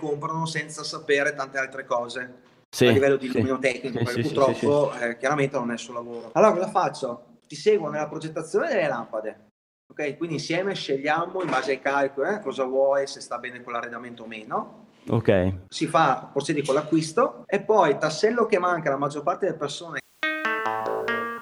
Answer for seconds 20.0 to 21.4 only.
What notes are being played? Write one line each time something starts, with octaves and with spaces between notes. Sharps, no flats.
D#4
A3
A2
A1
A#3